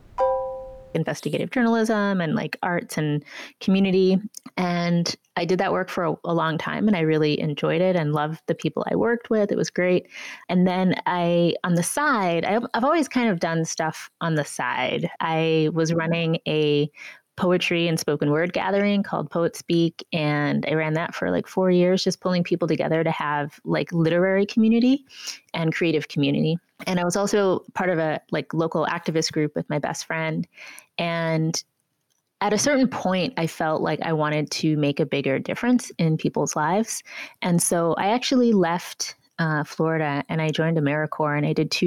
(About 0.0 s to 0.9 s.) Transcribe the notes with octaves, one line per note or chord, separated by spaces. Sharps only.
C5 G5 B5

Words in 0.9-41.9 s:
investigative journalism and like arts and community and i did that work for a, a, long time and i really enjoyed it and loved the people i worked with it was great and then i on the side I've, I've always kind of done stuff on the side i was running a poetry and spoken word gathering called Poet Speak. And I ran that for like four years, just pulling people together to have like literary community and creative community. And I was also part of a like local activist group with my best friend. And at a certain point, I felt like I wanted to make a bigger difference in people's lives. And so I actually left uh, Florida, and I joined AmeriCorps, and I did two